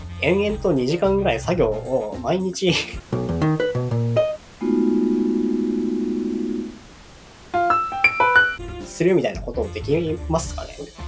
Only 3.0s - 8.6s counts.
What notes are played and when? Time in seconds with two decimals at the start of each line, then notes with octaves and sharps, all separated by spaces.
3.13 B1
3.29 E2
3.42 D#3
3.60 B4
3.75 B2
3.91 A#2
4.17 D#5
4.61 G#3 A3 B3 D#4 F4 F#4
7.54 F4
7.70 E6
7.92 G5
8.04 D7
8.20 B4
8.36 F#6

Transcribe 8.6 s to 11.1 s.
するみたいなことをできますかね？